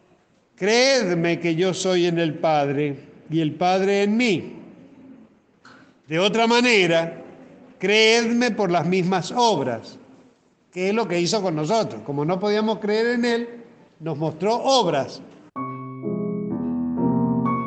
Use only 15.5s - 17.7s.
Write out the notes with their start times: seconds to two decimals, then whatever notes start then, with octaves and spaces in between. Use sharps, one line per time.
15.56 C3 C#6
16.02 F3 G#3 E4
16.50 E2
16.97 C3 F3 A#3
17.45 C#6